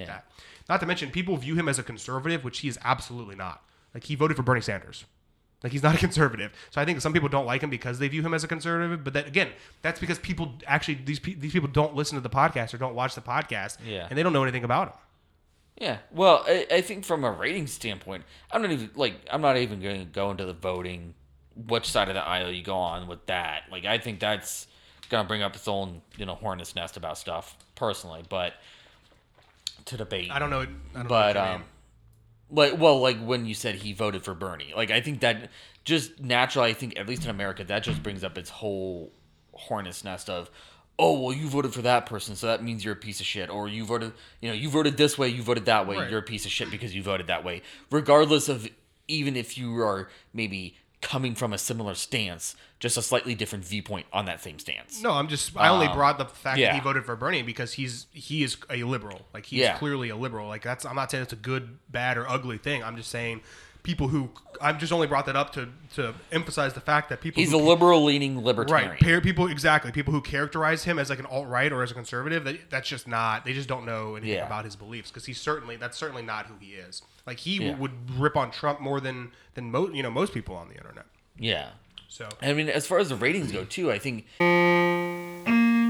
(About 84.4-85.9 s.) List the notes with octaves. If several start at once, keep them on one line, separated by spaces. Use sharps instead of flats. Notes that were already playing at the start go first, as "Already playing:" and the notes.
Already playing: F3
A#3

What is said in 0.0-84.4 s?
that not to mention people view him as a conservative which he is absolutely not like he voted for bernie sanders like he's not a conservative so i think some people don't like him because they view him as a conservative but that again that's because people actually these, pe- these people don't listen to the podcast or don't watch the podcast Yeah. and they don't know anything about him Yeah. Well, I, I think from a rating standpoint, I'm not even like I'm not even going to go into the voting, which side of the aisle you go on with that. Like I think that's going to bring up its own you know hornet's nest about stuff personally, but to debate. i don't know I don't but you um. Like well, like when you said he voted for Bernie, like I think that just naturally, I think at least in America, that just brings up its whole hornet's nest of, oh well, you voted for that person, so that means you're a piece of shit, or you voted, you know, you voted this way, you voted that way, Right. you're a piece of shit because you voted that way, regardless of even if you are maybe coming from a similar stance, just a slightly different viewpoint on that same stance. No, I'm just. I only Um, brought the fact yeah. that he voted for Bernie because he's he is a liberal. Like he's Yeah. clearly a liberal. Like that's. I'm not saying it's a good, bad, or ugly thing. I'm just saying people who. I've just only brought that up to to emphasize the fact that people. He's who, a liberal leaning libertarian. right. People exactly. People who characterize him as like an alt right or as a conservative. That, that's just not. They just don't know anything Yeah. about his beliefs because he's certainly that's certainly not who he is. Like he Yeah. would rip on Trump more than than mo- you know most people on the internet. Yeah. So I mean, as far as the ratings go, too, I think